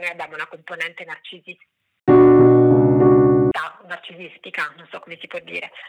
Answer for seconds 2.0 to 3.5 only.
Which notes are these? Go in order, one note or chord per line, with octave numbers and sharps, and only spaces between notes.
B2 D4 F#4
B2
C#2
C#2 D4 F#4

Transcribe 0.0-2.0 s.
noi abbiamo una componente narcisista